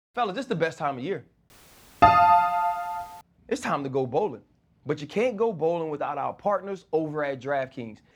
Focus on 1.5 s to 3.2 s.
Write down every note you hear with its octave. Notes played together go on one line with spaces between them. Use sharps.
F5 A5 D#6